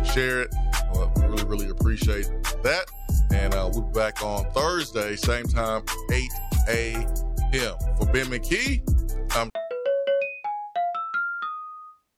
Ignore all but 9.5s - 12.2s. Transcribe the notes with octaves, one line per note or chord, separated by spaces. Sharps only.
E5
B4
C#5
C#5
D#7
G#5
F5
E6
F6
D#6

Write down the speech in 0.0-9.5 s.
share it. Uh, we really, really appreciate that. And uh, we'll be back on Thursday, same time, 8 a.m. For Ben McKee, I'm